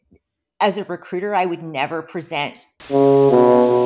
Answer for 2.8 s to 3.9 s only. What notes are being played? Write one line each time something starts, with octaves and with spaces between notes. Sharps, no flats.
C#3
B2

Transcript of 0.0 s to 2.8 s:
as a recruiter i would never present